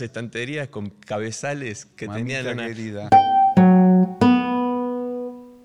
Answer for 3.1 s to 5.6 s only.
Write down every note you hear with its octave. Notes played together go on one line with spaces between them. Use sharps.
G5
F#3
B3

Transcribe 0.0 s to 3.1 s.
estanterías con cabezales que Mamita tenían, una-